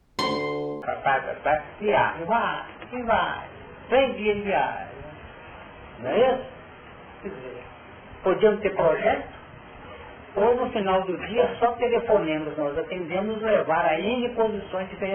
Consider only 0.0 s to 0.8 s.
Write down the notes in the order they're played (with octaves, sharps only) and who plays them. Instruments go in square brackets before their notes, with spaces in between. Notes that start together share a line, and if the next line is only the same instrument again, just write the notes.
[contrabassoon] D2 [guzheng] C6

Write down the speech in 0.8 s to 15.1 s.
tá, viagem, vai, e vai. Três dias de viagem. Não é isso? Quer dizer, podíamos ter projeto, ou no final do dia só telefonemos, nós atendemos levar a N posições que tem